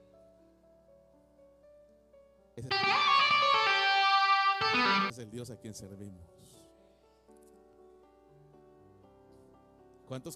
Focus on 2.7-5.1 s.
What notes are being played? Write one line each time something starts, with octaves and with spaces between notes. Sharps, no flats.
G4
G4
D5
C#5
D5
D5
C#5
A4
G4
A4
B3
G3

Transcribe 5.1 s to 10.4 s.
es el Dios a quien servimos. ¿Cuántos